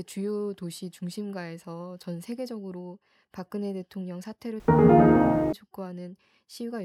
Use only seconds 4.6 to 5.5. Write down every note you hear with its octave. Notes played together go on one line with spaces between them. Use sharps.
D#2 A#4
G#4
D#2
F4
F3 D#4
C2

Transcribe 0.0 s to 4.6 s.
주요 도시 중심가에서 전 세계적으로 박근혜 대통령 사퇴를